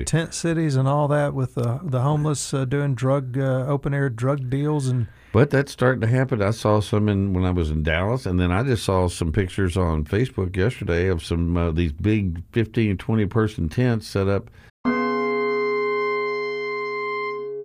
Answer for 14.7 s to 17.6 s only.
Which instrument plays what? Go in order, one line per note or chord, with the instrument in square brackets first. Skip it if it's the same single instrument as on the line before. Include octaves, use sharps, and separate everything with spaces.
[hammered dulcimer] C#3 [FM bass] B3 [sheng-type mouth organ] C6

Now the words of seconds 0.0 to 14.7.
the tent cities and all that with the the homeless uh, doing drug uh, open air drug deals and But that's starting to happen. I saw some in when I was in Dallas, and then I just saw some pictures on Facebook yesterday of some uh, these big 15, 20 person tents set up